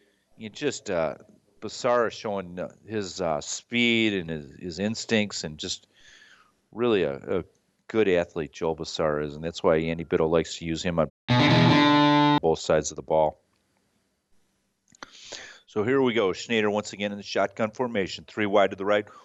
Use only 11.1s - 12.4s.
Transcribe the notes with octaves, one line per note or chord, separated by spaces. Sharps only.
B2
D3
B2 E3
D3